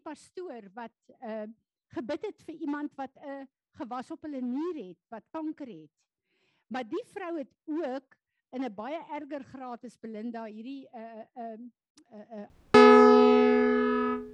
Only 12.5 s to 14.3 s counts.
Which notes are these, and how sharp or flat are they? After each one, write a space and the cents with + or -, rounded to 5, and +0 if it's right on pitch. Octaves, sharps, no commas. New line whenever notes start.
B3 +0 G#4 +35